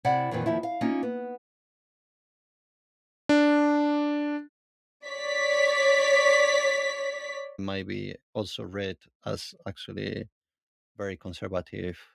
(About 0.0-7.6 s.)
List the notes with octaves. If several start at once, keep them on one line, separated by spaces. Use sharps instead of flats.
C3 E4 D5 F#5
F2 A#2 D#3 E3
D#2 F3 E4
F5
A#3 C#4 D#4 F4
B3
D4
C#5 D5 B6